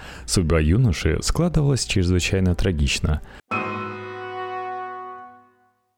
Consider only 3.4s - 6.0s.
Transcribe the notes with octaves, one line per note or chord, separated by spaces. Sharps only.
G#2 B3 F#4 E6 D#7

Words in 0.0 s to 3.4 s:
Судьба юноши складывалась чрезвычайно трагично.